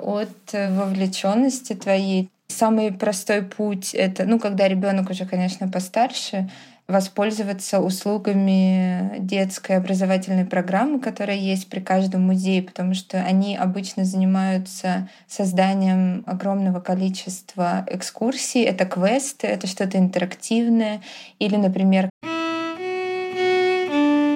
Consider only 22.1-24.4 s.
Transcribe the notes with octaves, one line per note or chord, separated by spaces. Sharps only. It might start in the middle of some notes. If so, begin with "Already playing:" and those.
E4
F#4
F#4
D4